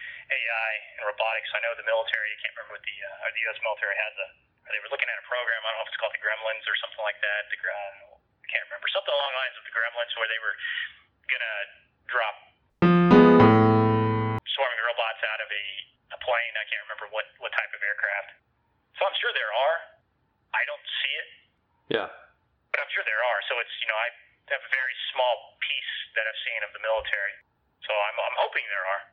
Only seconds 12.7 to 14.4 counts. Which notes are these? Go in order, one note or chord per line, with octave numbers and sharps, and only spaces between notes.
F3
G#3 B3
A2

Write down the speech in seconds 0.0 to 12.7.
AI and robotics. I know the military. I can't remember what the uh, the U.S. military has a. They were looking at a program. I don't know if it's called the Gremlins or something like that. The uh, I can't remember something along the lines of the Gremlins, where they were gonna drop